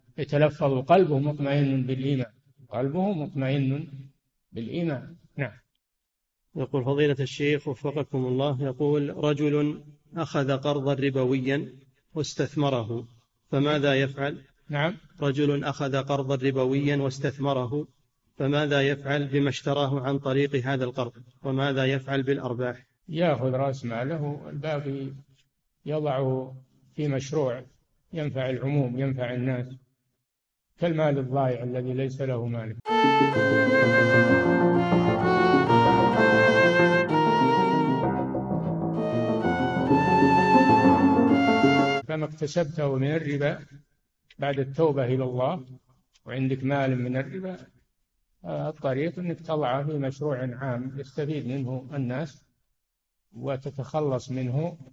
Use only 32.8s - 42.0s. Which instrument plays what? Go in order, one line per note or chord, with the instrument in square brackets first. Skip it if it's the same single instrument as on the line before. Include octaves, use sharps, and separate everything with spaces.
[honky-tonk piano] A#3 [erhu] A4
[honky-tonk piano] C#3
C#3
[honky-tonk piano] A2 [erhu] C5
[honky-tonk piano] A2
C4
A#2
A#2
A#2
F#2
F3
F3
[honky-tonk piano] F3 [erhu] F4
[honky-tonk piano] A#1
A2
[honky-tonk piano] F1 [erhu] F#4
[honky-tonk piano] F3
C#3
[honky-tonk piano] A#2 [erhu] A#4
[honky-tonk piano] C2
C2
[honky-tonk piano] A3 [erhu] C5
[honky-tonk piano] A2
A3
F3
F3
F3
[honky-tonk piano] D#3 [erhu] A#4
[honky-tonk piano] A3
C3
F#3
D#3
C3
C2
C2
C2
A1
A1
A1
[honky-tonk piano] A3 [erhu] D#5
[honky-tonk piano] A#2
A3
[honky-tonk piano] F2 [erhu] F#5
[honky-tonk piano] C3
F1
[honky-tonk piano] C#3 [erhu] A5
[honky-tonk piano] F#3
C#3
F#3
C4
A2
F#2
F#2
A#3
[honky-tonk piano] C#4 [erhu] F5
[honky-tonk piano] A3
C#3
C#4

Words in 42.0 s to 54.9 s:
فما اكتسبته من الربا بعد التوبة إلى الله وعندك مال من الربا الطريق أنك تضعه في مشروع عام يستفيد منه الناس وتتخلص منه